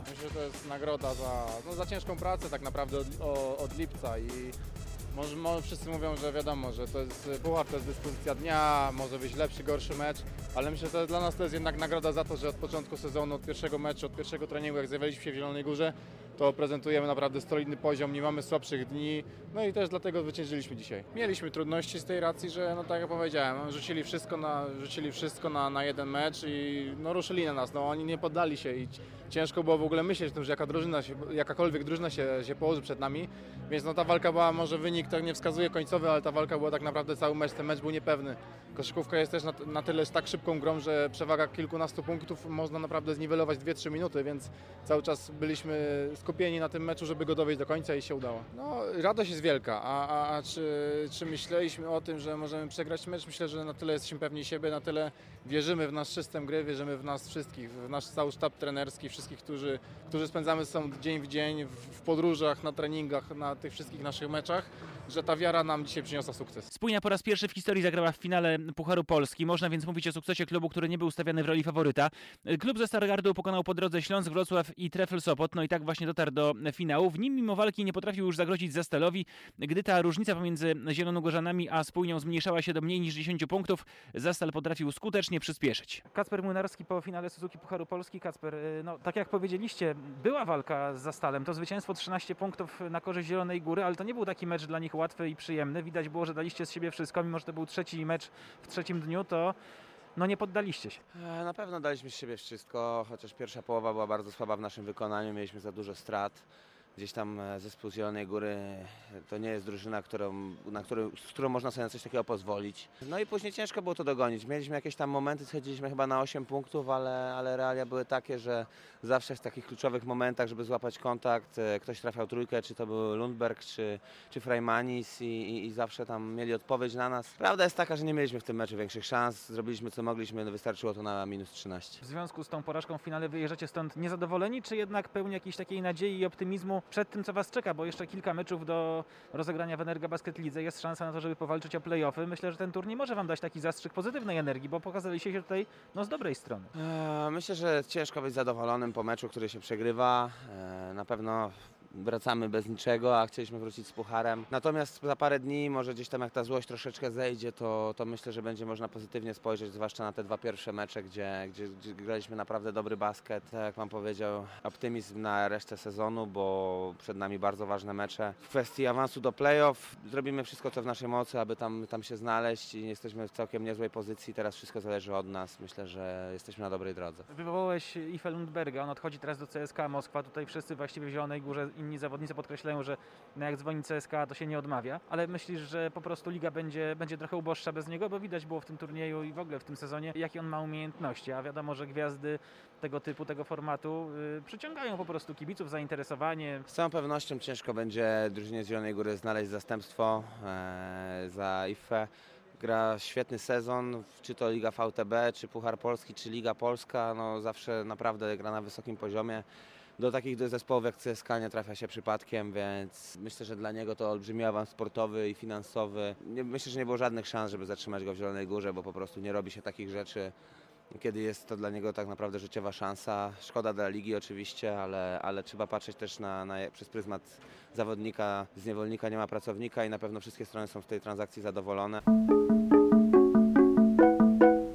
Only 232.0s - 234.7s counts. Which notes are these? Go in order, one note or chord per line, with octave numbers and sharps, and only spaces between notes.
A3
D4 G#4
A3
D4 G#4
A3
C#4 F#4
A3
C#4 F#4
A3
E4 B4 F#5
A3
E4 B4 F#5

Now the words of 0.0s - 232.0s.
Myślę, że to jest nagroda za, no, za ciężką pracę tak naprawdę od, od lipca i może, może wszyscy mówią, że wiadomo, że to jest puchar, to jest dyspozycja dnia, może być lepszy, gorszy mecz, ale myślę, że dla nas to jest jednak nagroda za to, że od początku sezonu, od pierwszego meczu, od pierwszego treningu, jak zjawiliśmy się w Zielonej Górze, to prezentujemy naprawdę solidny poziom, nie mamy słabszych dni, no i też dlatego zwyciężyliśmy dzisiaj. Mieliśmy trudności z tej racji, że no tak jak powiedziałem, rzucili wszystko na, rzucili wszystko na, na jeden mecz i no ruszyli na nas, no oni nie poddali się i ciężko było w ogóle myśleć o tym, że jaka drużyna się, jakakolwiek drużyna się, się położy przed nami, więc no ta walka była, może wynik tak nie wskazuje końcowy, ale ta walka była tak naprawdę cały mecz, ten mecz był niepewny. Koszykówka jest też na, na tyle tak szybką grą, że przewaga kilkunastu punktów można naprawdę zniwelować 2-3 minuty, więc cały czas byliśmy skupieni na tym meczu, żeby go dowieść do końca i się udało. No, radość jest wielka, a, a, a czy, czy myśleliśmy o tym, że możemy przegrać mecz? Myślę, że na tyle jesteśmy pewni siebie, na tyle wierzymy w nasz system gry, wierzymy w nas wszystkich, w nasz cały sztab trenerski, wszystkich, którzy, którzy spędzamy sobą dzień w dzień, w, w podróżach, na treningach, na tych wszystkich naszych meczach, że ta wiara nam dzisiaj przyniosła sukces. Spójnia po raz pierwszy w historii zagrała w finale Pucharu Polski. Można więc mówić o sukcesie klubu, który nie był ustawiany w roli faworyta. Klub ze Stargardu pokonał po drodze Śląsk, Wrocław i Trefl Sopot. No i tak właśnie dotarł do finału. W nim mimo walki nie potrafił już zagrozić Zastalowi. Gdy ta różnica pomiędzy Zielonogórzanami a Spójnią zmniejszała się do mniej niż 10 punktów, Zastal potrafił skutecznie przyspieszyć. Kacper Młynarski po finale Suzuki Pucharu Polski. Kacper, y, no tak jak powiedzieliście, była walka z Zastalem. To zwycięstwo 13 punktów na korzyść Zielonej Góry, ale to nie był taki mecz dla nich łatwy i przyjemny. Widać było, że daliście z siebie wszystko, mimo że to był trzeci mecz w trzecim dniu, to no nie poddaliście się. E, Na pewno daliśmy z siebie wszystko, chociaż pierwsza połowa była bardzo słaba w naszym wykonaniu, mieliśmy za dużo strat. Gdzieś tam e, zespół Zielonej Góry e, to nie jest drużyna, którą, na którą, z którą można sobie na coś takiego pozwolić. No i później ciężko było to dogonić. Mieliśmy jakieś tam momenty, schodziliśmy chyba na 8 punktów, ale, ale realia były takie, że zawsze w takich kluczowych momentach, żeby złapać kontakt, e, ktoś trafiał trójkę, czy to był Lundberg, czy, czy Freimanis i, i, i zawsze tam mieli odpowiedź na nas. Prawda jest taka, że nie mieliśmy w tym meczu większych szans, zrobiliśmy co mogliśmy, no wystarczyło to na minus 13. W związku z tą porażką w finale wyjeżdżacie stąd niezadowoleni, czy jednak pełni jakiejś takiej nadziei i optymizmu przed tym, co Was czeka, bo jeszcze kilka meczów do rozegrania w Energa Basket Lidze, jest szansa na to, żeby powalczyć o playoffy. Myślę, że ten turniej może Wam dać taki zastrzyk pozytywnej energii, bo pokazaliście się tutaj no, z dobrej strony. Eee, Myślę, że ciężko być zadowolonym po meczu, który się przegrywa. Eee, Na pewno wracamy bez niczego, a chcieliśmy wrócić z pucharem. Natomiast za parę dni, może gdzieś tam jak ta złość troszeczkę zejdzie, to, to myślę, że będzie można pozytywnie spojrzeć, zwłaszcza na te dwa pierwsze mecze, gdzie, gdzie, gdzie graliśmy naprawdę dobry basket. Tak jak Wam powiedział, optymizm na resztę sezonu, bo przed nami bardzo ważne mecze. W kwestii awansu do playoff zrobimy wszystko, co w naszej mocy, aby tam, tam się znaleźć i jesteśmy w całkiem niezłej pozycji. Teraz wszystko zależy od nas. Myślę, że jesteśmy na dobrej drodze. Wywołałeś Ife Lundberga, on odchodzi teraz do CSKA Moskwa. Tutaj wszyscy właściwie w Zielonej Górze, inni zawodnicy podkreślają, że no jak dzwoni CSKA, to się nie odmawia. Ale myślisz, że po prostu liga będzie, będzie trochę uboższa bez niego, bo widać było w tym turnieju i w ogóle w tym sezonie, jakie on ma umiejętności. A wiadomo, że gwiazdy tego typu, tego formatu yy, przyciągają po prostu kibiców, zainteresowanie. Z całą pewnością ciężko będzie drużynie z Zielonej Góry znaleźć zastępstwo e, za IFE. Gra świetny sezon, czy to Liga VTB, czy Puchar Polski, czy Liga Polska. No, zawsze naprawdę gra na wysokim poziomie. Do takich zespołów jak CSKA nie trafia się przypadkiem, więc myślę, że dla niego to olbrzymi awans sportowy i finansowy. Myślę, że nie było żadnych szans, żeby zatrzymać go w Zielonej Górze, bo po prostu nie robi się takich rzeczy kiedy jest to dla niego tak naprawdę życiowa szansa. Szkoda dla ligi oczywiście, ale, ale trzeba patrzeć też na, na, przez pryzmat zawodnika. Z niewolnika nie ma pracownika i na pewno wszystkie strony są w tej transakcji zadowolone,